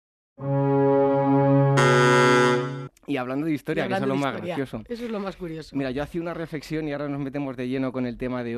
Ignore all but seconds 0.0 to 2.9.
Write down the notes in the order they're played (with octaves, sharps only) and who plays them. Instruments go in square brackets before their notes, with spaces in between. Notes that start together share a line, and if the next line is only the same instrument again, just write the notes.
[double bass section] C#3 C#4
[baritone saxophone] B2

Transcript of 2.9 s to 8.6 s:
Y hablando de historia, que es lo más gracioso. Eso es lo más curioso. Mira, yo hacía una reflexión y ahora nos metemos de lleno con el tema de